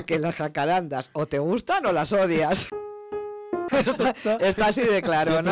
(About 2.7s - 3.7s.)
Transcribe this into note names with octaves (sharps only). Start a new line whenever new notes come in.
G#4
G#4
F4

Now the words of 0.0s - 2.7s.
Que las jacarandas o te gustan o las odias.